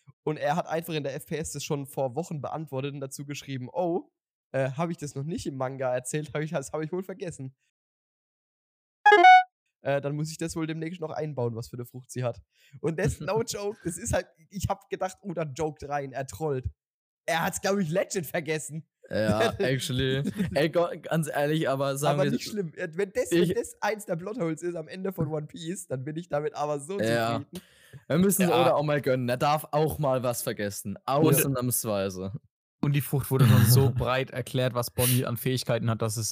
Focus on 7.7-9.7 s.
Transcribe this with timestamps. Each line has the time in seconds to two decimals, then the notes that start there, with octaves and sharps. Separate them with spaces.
9.06 G#5
9.11 G#4
9.17 F4
9.23 F#5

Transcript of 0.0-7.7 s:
Und er hat einfach in der FPS das schon vor Wochen beantwortet und dazu geschrieben, oh, äh, habe ich das noch nicht im Manga erzählt, hab ich, das habe ich wohl vergessen.